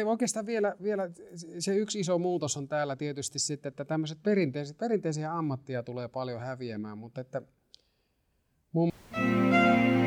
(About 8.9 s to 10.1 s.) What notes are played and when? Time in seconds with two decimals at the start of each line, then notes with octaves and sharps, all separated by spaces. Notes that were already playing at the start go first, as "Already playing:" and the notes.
9.13 A#2 G3 C4 E5
9.50 F5